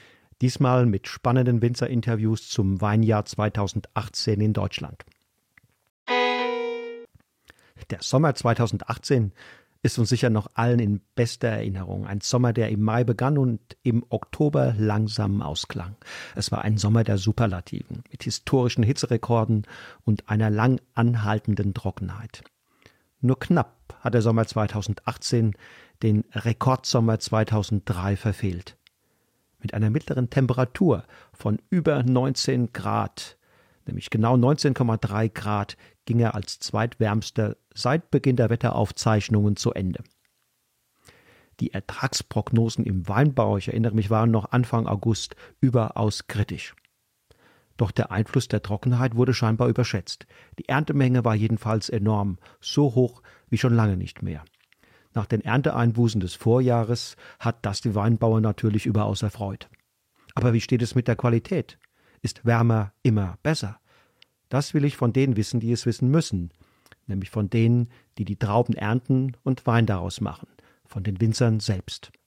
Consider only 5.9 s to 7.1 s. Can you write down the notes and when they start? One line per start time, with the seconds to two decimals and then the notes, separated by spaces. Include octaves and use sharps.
6.08 B3 G#4
6.40 A#4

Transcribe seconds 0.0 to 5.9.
Diesmal mit spannenden Winzerinterviews zum Weinjahr 2018 in Deutschland.